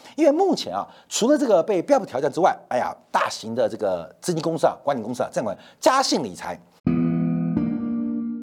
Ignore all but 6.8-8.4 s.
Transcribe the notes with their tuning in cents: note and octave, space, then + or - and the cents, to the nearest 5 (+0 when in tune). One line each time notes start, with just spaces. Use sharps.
E3 +40 G#3 +0 B3 +0
A#3 +0 D4 +0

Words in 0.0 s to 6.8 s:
因为目前啊，除了这个被标普调降之外，哎呀，大型的这个资金公司啊、管理公司啊、证管、嘉信理财，